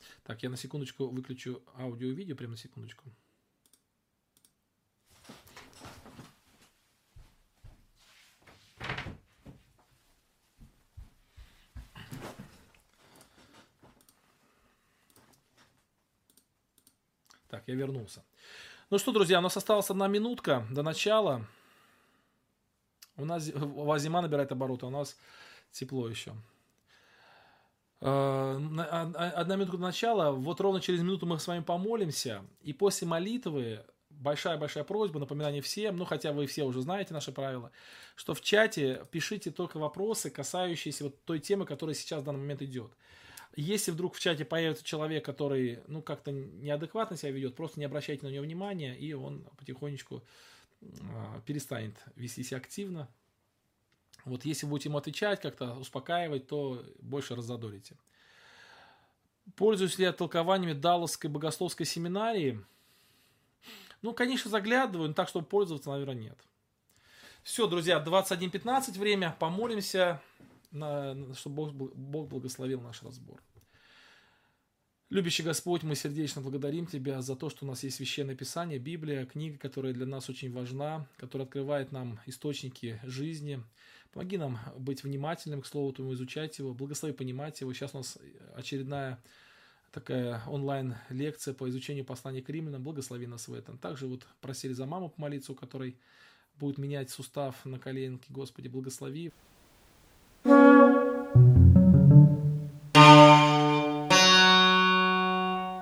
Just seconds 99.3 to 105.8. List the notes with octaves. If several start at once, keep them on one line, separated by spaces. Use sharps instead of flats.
B3 C#4
B2
F2
F#3
C#3
D3
D3
F#3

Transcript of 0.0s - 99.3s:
Так, я на секундочку выключу аудио и видео, прямо на секундочку. Так, я вернулся. Ну что, друзья, у нас осталась одна минутка до начала. У нас у вас зима набирает обороты, а у нас тепло еще. Э, одна минутка до начала, вот ровно через минуту мы с вами помолимся, и после молитвы большая-большая просьба, напоминание всем, ну хотя вы все уже знаете наши правила, что в чате пишите только вопросы, касающиеся вот той темы, которая сейчас в данный момент идет. Если вдруг в чате появится человек, который ну как-то неадекватно себя ведет, просто не обращайте на него внимания, и он потихонечку э, перестанет вести себя активно, вот если будете ему отвечать, как-то успокаивать, то больше раззадорите. Пользуюсь ли я толкованиями Далласской богословской семинарии? Ну, конечно, заглядываю, но так, чтобы пользоваться, наверное, нет. Все, друзья, 21.15 время. Помолимся, чтобы Бог, благословил наш разбор. Любящий Господь, мы сердечно благодарим Тебя за то, что у нас есть Священное Писание, Библия, книга, которая для нас очень важна, которая открывает нам источники жизни. Помоги нам быть внимательным к Слову Твоему, изучать его, благослови понимать его. Сейчас у нас очередная такая онлайн-лекция по изучению послания к римлянам. Благослови нас в этом. Также вот просили за маму помолиться, у которой будет менять сустав на коленке. Господи, благослови.